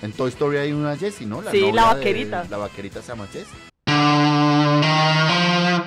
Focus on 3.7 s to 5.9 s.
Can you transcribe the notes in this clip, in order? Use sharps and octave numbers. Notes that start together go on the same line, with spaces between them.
D3
D#3
F3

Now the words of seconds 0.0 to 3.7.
En Toy Story hay una Jessie, ¿no? Sí, novia la de- vaquerita. la vaquerita se llama Jessie.